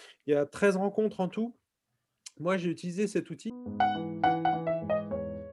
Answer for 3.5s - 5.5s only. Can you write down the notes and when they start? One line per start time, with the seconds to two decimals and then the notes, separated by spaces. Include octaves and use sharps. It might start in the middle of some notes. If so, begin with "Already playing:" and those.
Already playing: B3
3.66 G#2
3.80 F#5
3.95 E3
4.24 E3 F#5
4.45 F#5
4.53 E3
4.67 E5
4.82 G#2
4.90 D#5
5.11 E2 C#5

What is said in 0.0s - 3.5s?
Il y a 13 rencontres en tout. Moi, j'ai utilisé cet outil.